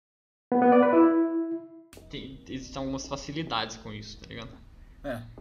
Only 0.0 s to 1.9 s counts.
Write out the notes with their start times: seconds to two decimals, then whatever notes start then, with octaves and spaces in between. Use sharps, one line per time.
0.52 B3
0.62 B3
0.72 D5
0.83 B4
0.93 E4